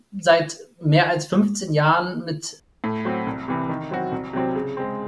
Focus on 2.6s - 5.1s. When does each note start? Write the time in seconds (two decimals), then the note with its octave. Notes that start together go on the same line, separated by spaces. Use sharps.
2.84 A2
3.05 F#3 C4 F#4
3.27 C2
3.48 C3 E3
3.69 D#3
3.91 F#3 C4 F#4
4.12 C2
4.33 C3 F#3 C4
4.55 C#3
4.77 G#3 C4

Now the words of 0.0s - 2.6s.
seit mehr als 15 Jahren mit